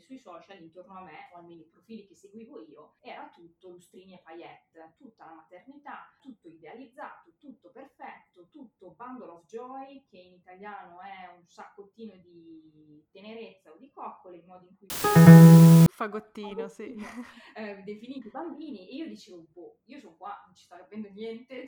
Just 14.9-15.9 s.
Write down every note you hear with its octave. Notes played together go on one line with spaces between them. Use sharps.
G#4
E3
E3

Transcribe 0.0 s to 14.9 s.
sui social intorno a me, o almeno i profili che seguivo io, era tutto lustrini e paillette, tutta la maternità, tutto idealizzato, tutto perfetto, tutto bundle of joy, che in italiano è un saccottino di tenerezza o di coccole, in modo in cui...